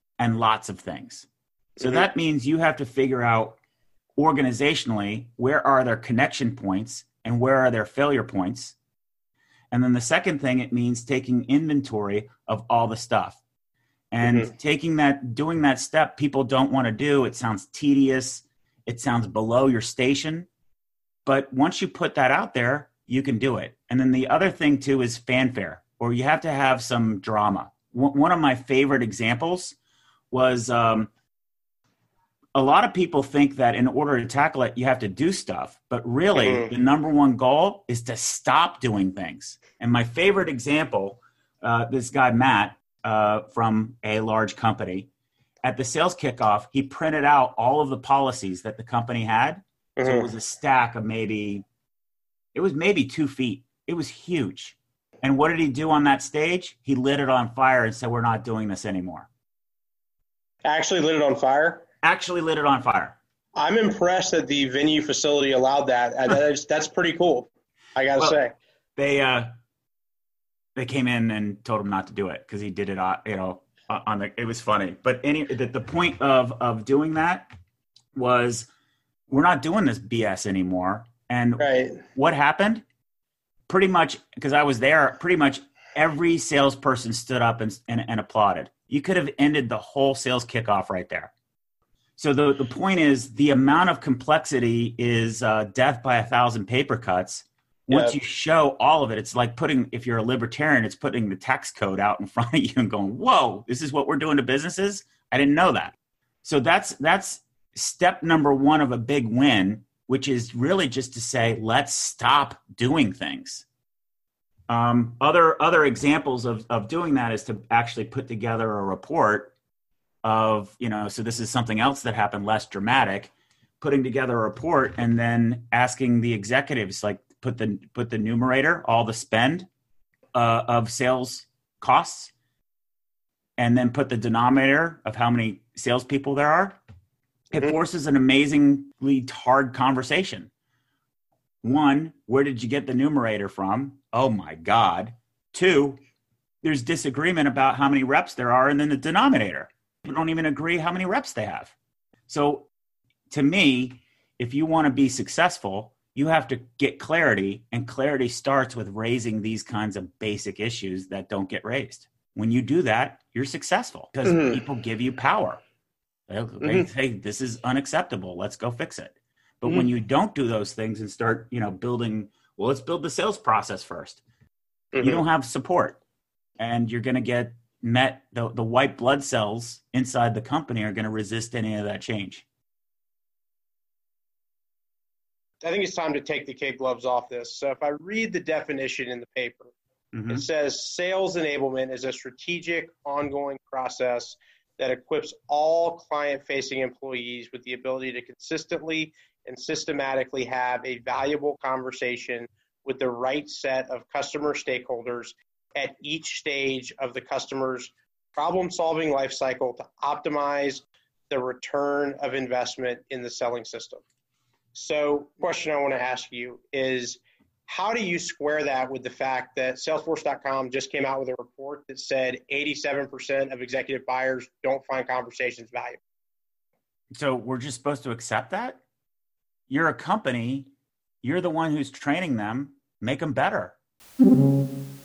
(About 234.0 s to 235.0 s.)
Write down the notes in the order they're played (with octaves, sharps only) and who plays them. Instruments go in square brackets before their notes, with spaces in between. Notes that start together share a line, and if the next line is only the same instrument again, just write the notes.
[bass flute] C4
G3
C4
C#3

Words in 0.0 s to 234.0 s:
and lots of things. So mm-hmm. that means you have to figure out organizationally where are their connection points and where are their failure points and then the second thing, it means taking inventory of all the stuff. And mm-hmm. taking that, doing that step, people don't want to do. It sounds tedious. It sounds below your station. But once you put that out there, you can do it. And then the other thing, too, is fanfare, or you have to have some drama. One of my favorite examples was um, a lot of people think that in order to tackle it, you have to do stuff. But really, mm-hmm. the number one goal is to stop doing things. And my favorite example, uh, this guy, Matt, uh, from a large company, at the sales kickoff, he printed out all of the policies that the company had. Mm-hmm. So it mm-hmm. was a stack of maybe, it was maybe two feet. It was huge. And what did he do on that stage? He lit it on fire and said, We're not doing this anymore. Actually, lit it on fire? Actually lit it on fire. I'm impressed that the venue facility allowed that. Uh, that is, that's pretty cool. I got to well, say. They uh, they came in and told him not to do it because he did it, uh, you know, on the. It was funny, but any the, the point of of doing that was we're not doing this BS anymore. And right. what happened? Pretty much because I was there. Pretty much every salesperson stood up and, and, and applauded. You could have ended the whole sales kickoff right there. So the, the point is the amount of complexity is uh, death by a thousand paper cuts. Once you show all of it, it's like putting, if you're a libertarian, it's putting the tax code out in front of you and going, whoa, this is what we're doing to businesses? I didn't know that. So that's, that's step number one of a big win, which is really just to say, let's stop doing things. Um, other, other examples of, of doing that is to actually put together a report of you know so this is something else that happened less dramatic putting together a report and then asking the executives like put the put the numerator all the spend uh, of sales costs and then put the denominator of how many salespeople there are. It mm-hmm. forces an amazingly hard conversation. One where did you get the numerator from? Oh my god. Two there's disagreement about how many reps there are and then the denominator don't even agree how many reps they have. So to me, if you want to be successful, you have to get clarity, and clarity starts with raising these kinds of basic issues that don't get raised. When you do that, you're successful because mm-hmm. people give you power. They, mm-hmm. say, This is unacceptable. Let's go fix it. But mm-hmm. when you don't do those things and start, you know, building, well, let's build the sales process 1st You mm-hmm. don't have support, and you're going to get met the, the white blood cells inside the company are going to resist any of that change i think it's time to take the kid gloves off this so if i read the definition in the paper mm-hmm. it says sales enablement is a strategic ongoing process that equips all client facing employees with the ability to consistently and systematically have a valuable conversation with the right set of customer stakeholders at each stage of the customer's problem solving life cycle to optimize the return of investment in the selling system. So, question I want to ask you is how do you square that with the fact that Salesforce.com just came out with a report that said 87% of executive buyers don't find conversations valuable? So, we're just supposed to accept that? You're a company, you're the one who's training them, make them better.